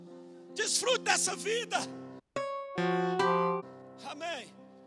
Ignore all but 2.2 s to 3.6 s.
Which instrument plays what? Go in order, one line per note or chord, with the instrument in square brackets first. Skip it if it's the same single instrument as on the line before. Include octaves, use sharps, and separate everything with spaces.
[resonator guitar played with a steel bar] C#5
[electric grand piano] F3 [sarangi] F#4
[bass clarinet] F3 [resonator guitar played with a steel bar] G4 [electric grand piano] B5